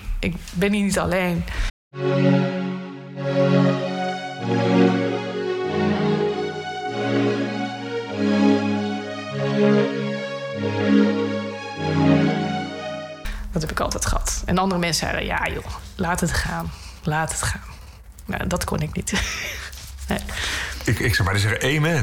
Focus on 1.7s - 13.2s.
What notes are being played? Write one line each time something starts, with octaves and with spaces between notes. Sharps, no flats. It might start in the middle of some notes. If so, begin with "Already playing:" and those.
C#3 F#3 C#4 F#4
C#3 F#3 C#4 C#5
D#5
F#5
A#2 F#3 A#3 C#4 G#5
F#5
G#4
F#4
F#2 D#3 G#3 F#4
G#4
F#5
F#5
A#2 G#3 C#4 F#5
G#5
F#5
A#4
G#2 G#3 C#4 G#5
F#5
D#5
C#3 G#3 C#4 C#5
A#4
C#5
G#2 G#3 C#4 A#4
A#4
C#5
G#5
F#2 D#3 G#3 C#4 G#5
F#5
F#5
D#5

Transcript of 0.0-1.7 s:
ik ben hier niet alleen,